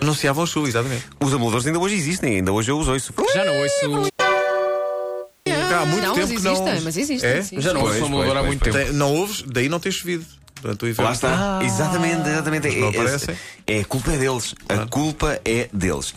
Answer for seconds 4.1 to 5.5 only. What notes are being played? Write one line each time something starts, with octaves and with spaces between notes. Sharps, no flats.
F#4 B4 D5